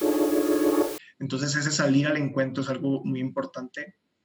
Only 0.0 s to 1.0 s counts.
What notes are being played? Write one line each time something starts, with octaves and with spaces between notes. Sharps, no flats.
D4 D#4 F4 G#4 A4 C#5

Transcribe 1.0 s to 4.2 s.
Entonces, ese salir al encuentro es algo muy importante